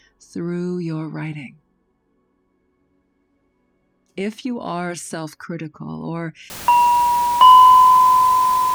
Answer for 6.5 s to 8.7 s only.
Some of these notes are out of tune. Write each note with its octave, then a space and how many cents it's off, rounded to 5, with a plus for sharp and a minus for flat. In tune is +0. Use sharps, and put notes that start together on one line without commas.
B5 -40
B5 +45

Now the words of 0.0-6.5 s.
through your writing. If you are self-critical or